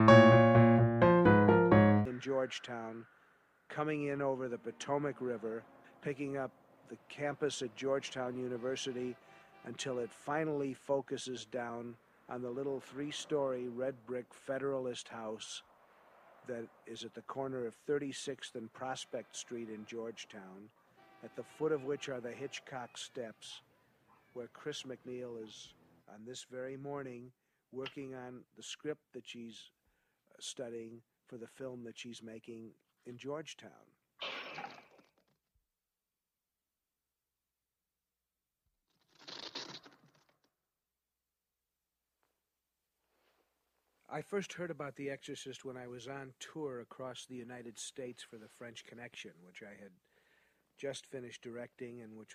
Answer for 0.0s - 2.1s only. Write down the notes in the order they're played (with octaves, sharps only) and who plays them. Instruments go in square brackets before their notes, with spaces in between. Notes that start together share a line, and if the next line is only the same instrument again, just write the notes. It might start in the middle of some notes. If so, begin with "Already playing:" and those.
Already playing: [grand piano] A2
A#2 C#5
A#2
A#2
A#2
F3 C5
G#2 B4
F3 A#4
G#2 C#5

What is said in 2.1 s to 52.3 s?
in Georgetown, coming in over the Potomac River, picking up the campus at Georgetown University until it finally focuses down on the little three story red brick Federalist house that is at the corner of 36th and Prospect Street in Georgetown, at the foot of which are the Hitchcock steps, where Chris McNeil is on this very morning working on the script that she's uh, studying for the film that she's making in Georgetown. I first heard about The Exorcist when I was on tour across the United States for the French Connection, which I had just finished directing and which